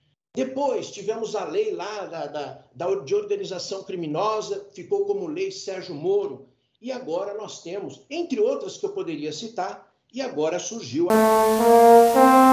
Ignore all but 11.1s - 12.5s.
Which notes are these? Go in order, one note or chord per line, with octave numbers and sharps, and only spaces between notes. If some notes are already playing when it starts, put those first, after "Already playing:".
Already playing: A3
A#3
C4